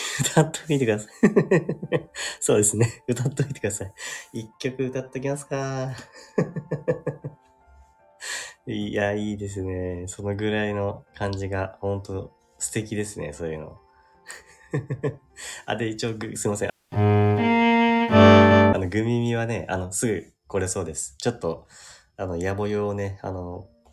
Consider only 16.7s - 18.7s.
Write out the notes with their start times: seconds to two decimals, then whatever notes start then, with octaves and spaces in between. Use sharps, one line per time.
16.94 G#2
17.41 A#3
18.11 G2 A3 D5